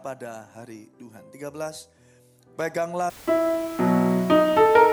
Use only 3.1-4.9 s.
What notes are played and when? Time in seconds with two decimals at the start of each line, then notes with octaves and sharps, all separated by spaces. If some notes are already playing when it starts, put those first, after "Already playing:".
3.27 E4
3.79 B2 F#3
4.30 D#4
4.56 A4
4.75 A#4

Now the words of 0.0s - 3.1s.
pada hari Tuhan. 13. Peganglah